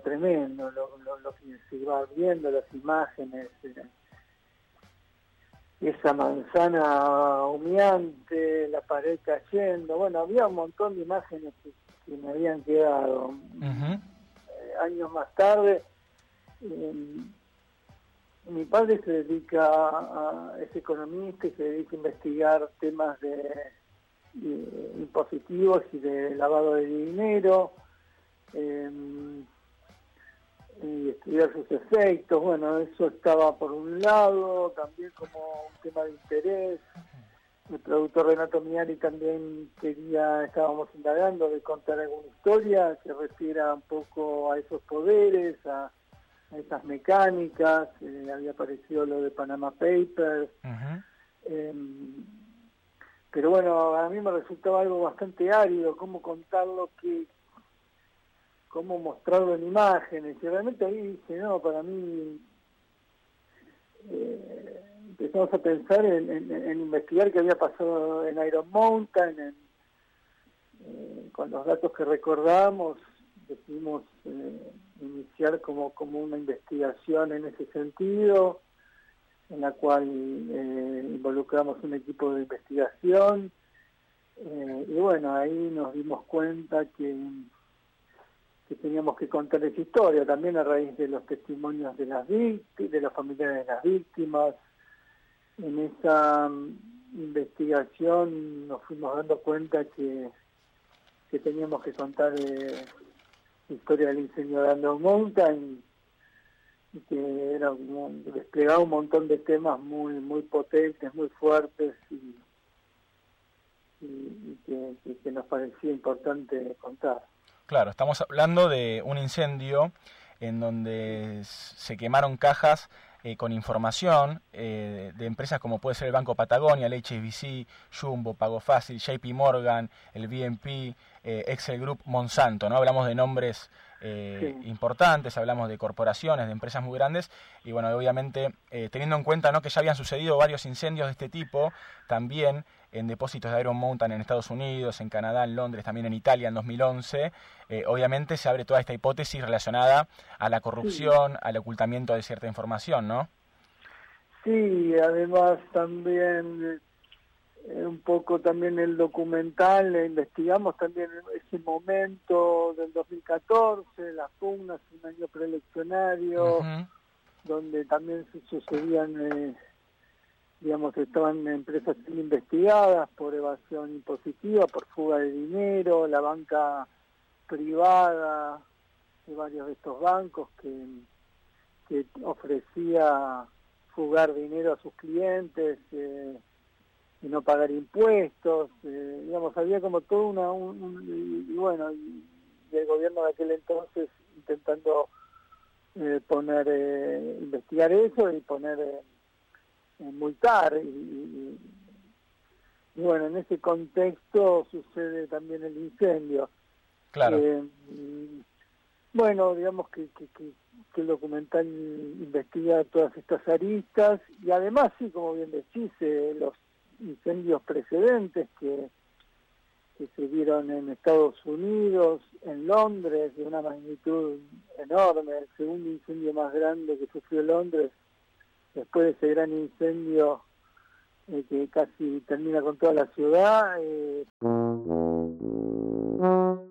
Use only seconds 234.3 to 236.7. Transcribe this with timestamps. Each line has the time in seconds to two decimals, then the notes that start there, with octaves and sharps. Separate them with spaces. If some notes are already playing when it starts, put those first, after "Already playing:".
234.43 A#2
234.86 E2
235.40 A1
236.19 F#3